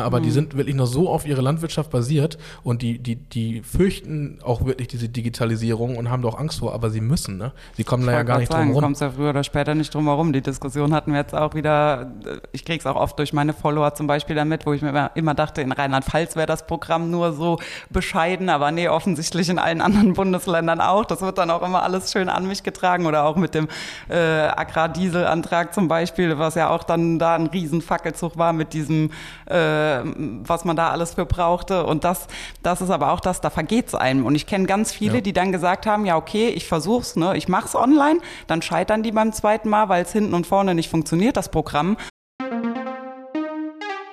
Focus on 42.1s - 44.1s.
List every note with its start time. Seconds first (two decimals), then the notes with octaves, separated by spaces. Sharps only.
42.40 C4
42.51 A#3
42.63 A#3
42.75 C4
42.86 C4
43.35 D#4
43.81 G#4
43.90 G4